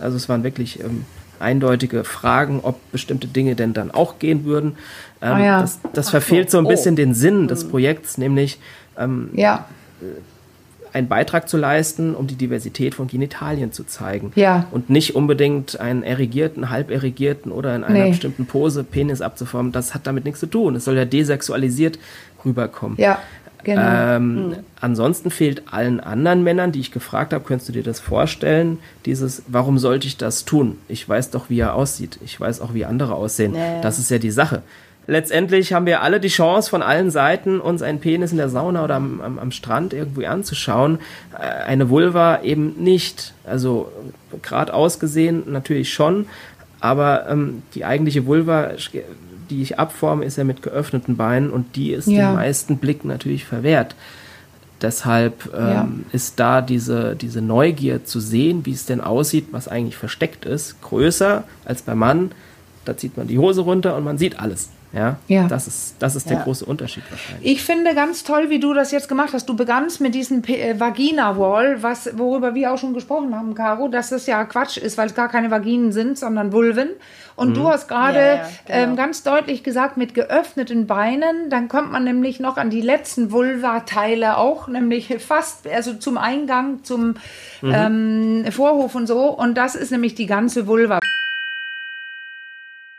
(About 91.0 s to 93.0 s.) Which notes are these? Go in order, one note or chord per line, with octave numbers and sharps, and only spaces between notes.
G6 A#6 D#7 F#7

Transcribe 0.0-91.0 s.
Also es waren wirklich ähm, eindeutige Fragen, ob bestimmte Dinge denn dann auch gehen würden. Ähm, ah, ja. Das, das verfehlt so ein bisschen oh. den Sinn des. Projekts, nämlich ähm, ja. einen Beitrag zu leisten, um die Diversität von Genitalien zu zeigen. Ja. Und nicht unbedingt einen erigierten, halb erigierten oder in einer nee. bestimmten Pose Penis abzuformen. Das hat damit nichts zu tun. Es soll ja desexualisiert rüberkommen. Ja. Genau. Ähm, mhm. Ansonsten fehlt allen anderen Männern, die ich gefragt habe, könntest du dir das vorstellen? Dieses, warum sollte ich das tun? Ich weiß doch, wie er aussieht. Ich weiß auch, wie andere aussehen. Ja. Das ist ja die Sache letztendlich haben wir alle die Chance, von allen Seiten uns einen Penis in der Sauna oder am, am, am Strand irgendwie anzuschauen. Äh, eine Vulva eben nicht. Also gerade ausgesehen natürlich schon, aber ähm, die eigentliche Vulva, die ich abforme, ist ja mit geöffneten Beinen und die ist ja. den meisten Blicken natürlich verwehrt. Deshalb ähm, ja. ist da diese, diese Neugier zu sehen, wie es denn aussieht, was eigentlich versteckt ist, größer als beim Mann. Da zieht man die Hose runter und man sieht alles. Ja, ja. das ist, das ist der ja. große Unterschied wahrscheinlich. Ich finde ganz toll, wie du das jetzt gemacht hast. Du begannst mit diesem äh, Vagina-Wall, was, worüber wir auch schon gesprochen haben, Caro, dass das ja Quatsch ist, weil es gar keine Vaginen sind, sondern Vulven. Und mhm. du hast gerade ja, ja, genau. ähm, ganz deutlich gesagt, mit geöffneten Beinen, dann kommt man nämlich noch an die letzten Vulva-Teile auch, nämlich fast, also zum Eingang, zum mhm. ähm, Vorhof und so. Und das ist nämlich die ganze Vulva.